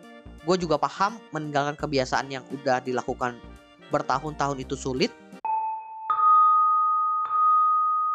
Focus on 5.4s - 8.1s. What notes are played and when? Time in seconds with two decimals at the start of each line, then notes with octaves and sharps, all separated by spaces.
5.45 A5
6.10 D#6
7.25 D#6